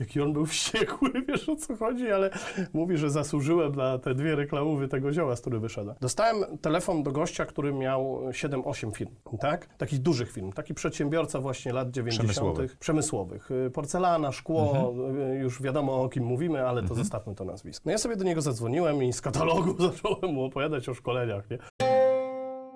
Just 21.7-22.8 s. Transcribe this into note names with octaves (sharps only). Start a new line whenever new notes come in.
C4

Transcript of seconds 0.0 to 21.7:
jaki on był wściekły, wiesz o co chodzi, ale mówi, że zasłużyłem na te dwie reklamowy tego zioła, z którym wyszedłem. Dostałem telefon do gościa, który miał 7-8 firm, tak? Takich dużych firm, taki przedsiębiorca właśnie lat 90. Przemysłowych. przemysłowych. Y, Porcelana, szkło, y, już wiadomo o kim mówimy, ale to zostawmy to nazwisko. No ja sobie do niego zadzwoniłem i z katalogu zacząłem mu opowiadać o szkoleniach, nie?